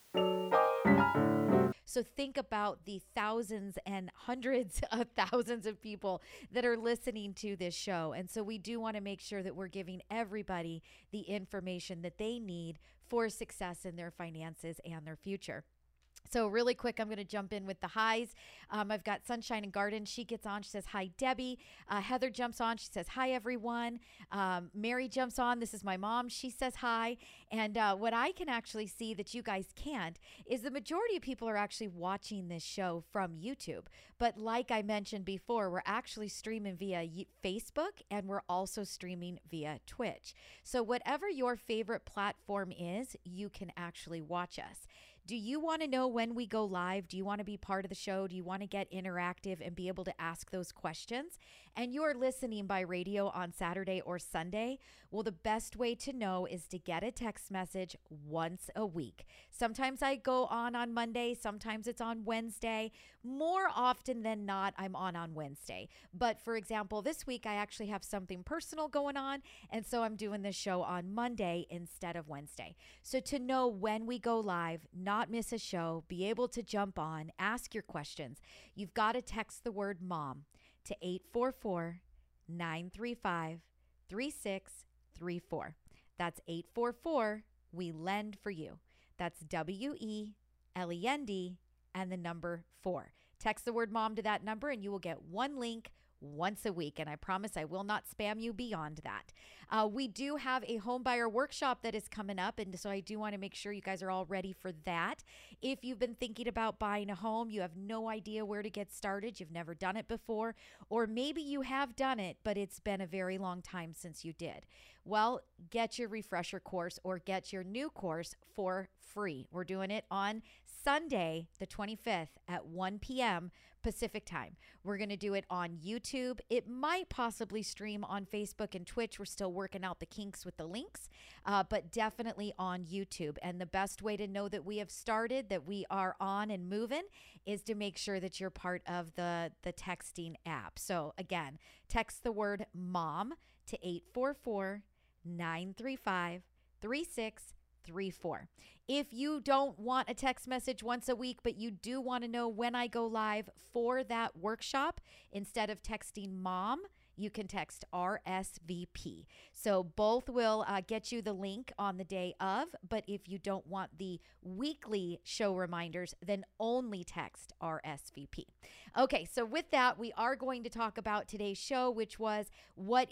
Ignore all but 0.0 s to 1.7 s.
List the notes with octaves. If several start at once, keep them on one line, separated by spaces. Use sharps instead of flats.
F#3 A4 D5 F7
A#4 C5 D#5 G5 G#5 D6
C#2 G2 C#4 B6
G#5 A#5 B5 F6
A2 D3
G2 C3 A3 C4 F#4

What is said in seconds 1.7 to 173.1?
So think about the thousands and hundreds of thousands of people that are listening to this show. And so we do want to make sure that we're giving everybody the information that they need for success in their finances and their future. So, really quick, I'm going to jump in with the highs. Um, I've got Sunshine and Garden. She gets on. She says, Hi, Debbie. Uh, Heather jumps on. She says, Hi, everyone. Um, Mary jumps on. This is my mom. She says, Hi. And uh, what I can actually see that you guys can't is the majority of people are actually watching this show from YouTube. But, like I mentioned before, we're actually streaming via Facebook and we're also streaming via Twitch. So, whatever your favorite platform is, you can actually watch us. Do you want to know when we go live? Do you want to be part of the show? Do you want to get interactive and be able to ask those questions? And you're listening by radio on Saturday or Sunday? Well, the best way to know is to get a text message once a week. Sometimes I go on on Monday, sometimes it's on Wednesday. More often than not, I'm on on Wednesday. But for example, this week I actually have something personal going on, and so I'm doing this show on Monday instead of Wednesday. So to know when we go live, not not miss a show, be able to jump on, ask your questions, you've got to text the word mom to 844 935 3634. That's 844 We Lend for You. That's W E L E N D and the number four. Text the word mom to that number and you will get one link once a week. And I promise I will not spam you beyond that. Uh, we do have a home buyer workshop that is coming up. And so I do want to make sure you guys are all ready for that. If you've been thinking about buying a home, you have no idea where to get started, you've never done it before, or maybe you have done it, but it's been a very long time since you did. Well, get your refresher course or get your new course for free. We're doing it on Sunday, the 25th at 1 p.m. Pacific time. We're going to do it on YouTube. It might possibly stream on Facebook and Twitch. We're still working out the kinks with the links, uh, but definitely on YouTube. And the best way to know that we have started, that we are on and moving, is to make sure that you're part of the, the texting app. So again, text the word mom to 844 935 3634. If you don't want a text message once a week, but you do want to know when I go live for that workshop, instead of texting mom, you can text RSVP. So both will uh, get you the link on the day of. But if you don't want the weekly show reminders, then only text RSVP. Okay, so with that, we are going to talk about today's show, which was what